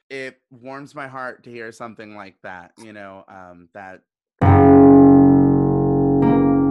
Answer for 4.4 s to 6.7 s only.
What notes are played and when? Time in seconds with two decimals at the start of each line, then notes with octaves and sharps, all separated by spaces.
4.41 F#1
6.22 A#3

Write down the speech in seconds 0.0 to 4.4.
It warms my heart to hear something like that. You know, um, that